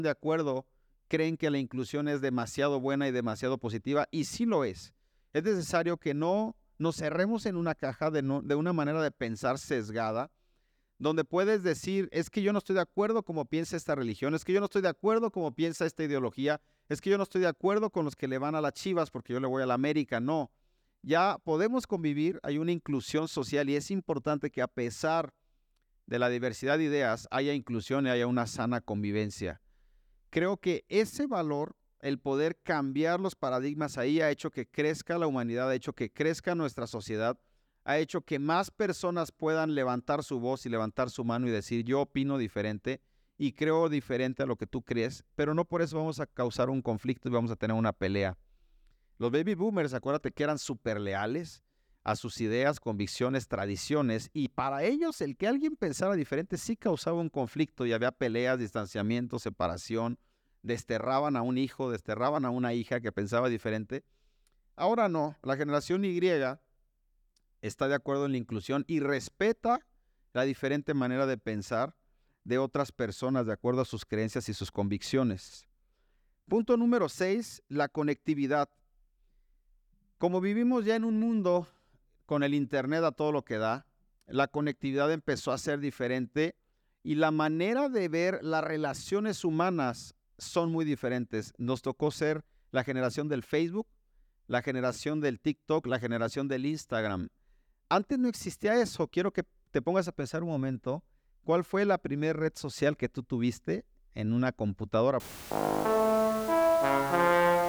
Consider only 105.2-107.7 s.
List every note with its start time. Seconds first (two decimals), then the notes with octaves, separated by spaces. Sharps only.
105.51 G#1
105.85 A3
106.48 E4
106.82 C#3
107.11 F3